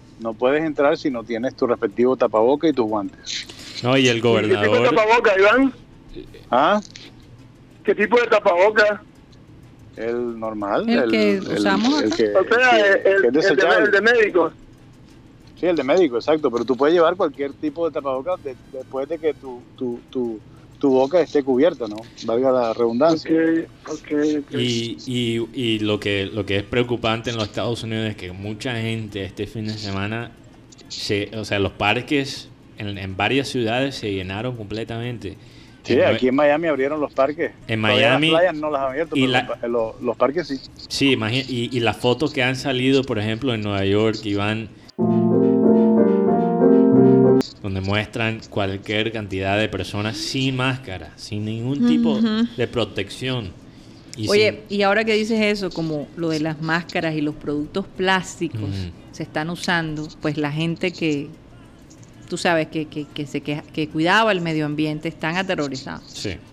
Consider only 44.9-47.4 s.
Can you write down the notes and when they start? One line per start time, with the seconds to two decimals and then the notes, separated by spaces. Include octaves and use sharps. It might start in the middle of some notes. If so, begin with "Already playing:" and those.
44.98 A#2 F3 A3
45.30 A3 C4 G4 A#4
45.63 A3 D4 F4 A#4
45.95 G3 D4 G4 A#4
46.27 F3 A#3 F4 A4
46.59 A3 C4 G4 A#4
46.92 C3 G3 A#3
47.24 C4 G4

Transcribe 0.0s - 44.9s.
no puedes entrar si no tienes tu respectivo tapaboca y tus guantes. No, y el ¿Qué tipo de gobernador. tapabocas, Iván? ¿Ah? ¿Qué tipo de tapabocas? El normal. El que usamos el que- O sea, el el de médicos. Sí, el de médico, exacto. Pero tú puedes llevar cualquier tipo de tapabocas de- después de que tu, tu, tu, tu boca esté cubierta, ¿no? Valga la redundancia. Ok, ok, ok. Y, y, y lo, que, lo que es preocupante en los Estados Unidos es que mucha gente este fin de semana, se, o sea, los parques en, en varias ciudades se llenaron completamente. Sí, En aquí en Miami abrieron los parques. En Miami- Las playas no las han abierto, y pero la- los, los- parques sí. Sí, y, y las fotos que han salido, por ejemplo, en Nueva York, Iván,